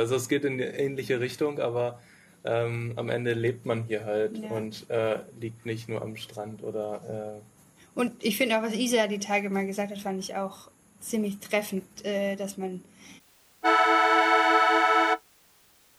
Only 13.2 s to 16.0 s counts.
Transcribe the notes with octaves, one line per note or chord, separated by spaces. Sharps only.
E4 A4 F#5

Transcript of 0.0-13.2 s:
Also es geht in eine ähnliche Richtung, aber ähm, am Ende lebt man hier halt Ja. und äh, liegt nicht nur am Strand oder Und ich finde auch, was Isa die Tage mal gesagt hat, fand ich auch ziemlich treffend, äh, dass man